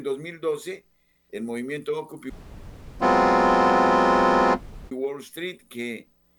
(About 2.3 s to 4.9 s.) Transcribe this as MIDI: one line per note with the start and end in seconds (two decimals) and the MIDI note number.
3.01 4.53 54
3.01 4.53 56
3.01 4.53 59
3.01 4.53 60
3.01 4.53 65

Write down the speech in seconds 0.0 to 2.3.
2012, el movimiento Occupy